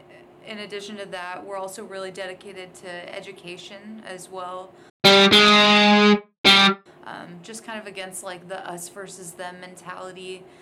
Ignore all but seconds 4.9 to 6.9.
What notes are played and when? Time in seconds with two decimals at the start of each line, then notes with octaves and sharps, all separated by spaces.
5.05 G3
5.32 G#3
6.46 G3